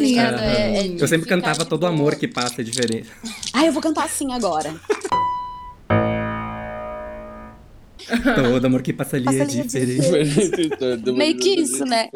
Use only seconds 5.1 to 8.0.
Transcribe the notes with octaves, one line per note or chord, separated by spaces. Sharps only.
B5
A1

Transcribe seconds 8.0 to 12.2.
Todo amor que passa ali é Passa é diferente. Meio que isso, né?